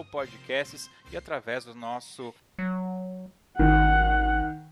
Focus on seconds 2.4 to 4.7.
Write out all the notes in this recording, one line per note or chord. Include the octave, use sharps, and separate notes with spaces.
F#3
G#1 D#3 F#5